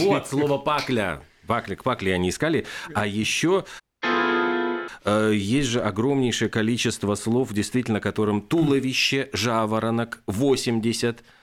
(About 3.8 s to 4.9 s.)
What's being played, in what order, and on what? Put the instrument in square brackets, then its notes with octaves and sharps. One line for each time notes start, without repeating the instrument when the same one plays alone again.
[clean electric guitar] B3 E4 F4 G#4 A4 C5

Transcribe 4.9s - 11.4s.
э, есть же огромнейшее количество слов, действительно, которым туловище, жаворонок, 80,